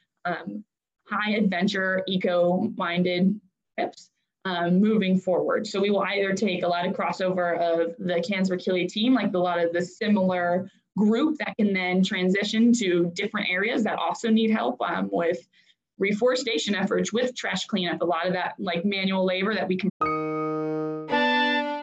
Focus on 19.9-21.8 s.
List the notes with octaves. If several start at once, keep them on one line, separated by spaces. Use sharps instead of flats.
D#3 D#6 C#7
B3 D4 A5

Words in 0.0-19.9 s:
um, high adventure, eco minded trips. Um, moving forward. So we will either take a lot of crossover of the Kili team, like a lot of the similar group that can then transition to different areas that also need help um, with reforestation efforts with trash cleanup, a lot of that like manual labor that we can